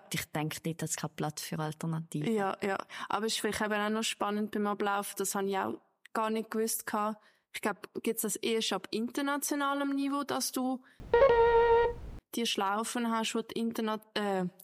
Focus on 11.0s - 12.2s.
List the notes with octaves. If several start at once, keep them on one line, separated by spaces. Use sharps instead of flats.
A#4
C#5
A#4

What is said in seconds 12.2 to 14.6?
die Schlaufen hast, wo du, Interna äh,